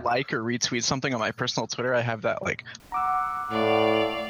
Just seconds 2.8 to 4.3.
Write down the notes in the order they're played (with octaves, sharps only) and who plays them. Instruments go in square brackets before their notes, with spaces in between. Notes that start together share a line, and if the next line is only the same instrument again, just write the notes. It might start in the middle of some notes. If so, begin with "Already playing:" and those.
[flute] F#5 [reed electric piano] A#5 D6 E6
[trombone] A2 [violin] D5 F5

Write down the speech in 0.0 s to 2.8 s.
man. like or retweet something on my personal Twitter, I have that like